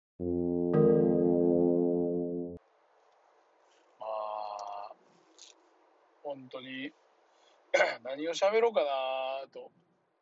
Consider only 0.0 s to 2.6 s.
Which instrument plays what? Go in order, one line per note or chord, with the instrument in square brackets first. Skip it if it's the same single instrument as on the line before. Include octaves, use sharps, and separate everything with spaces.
[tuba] F2
[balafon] D#3 G#3 A#4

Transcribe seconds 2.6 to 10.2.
まあ、本当に何を喋ろうかなと